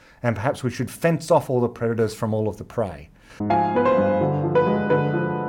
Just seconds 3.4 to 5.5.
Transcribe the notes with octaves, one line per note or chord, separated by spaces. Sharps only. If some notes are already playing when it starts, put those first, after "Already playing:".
Already playing: G#2
F3 F5 G#5
B3 B4
C5
G2
D3
F3
B4
G#3
D3 B4
F3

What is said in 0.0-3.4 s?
and perhaps we should fence off all the predators from all of the prey.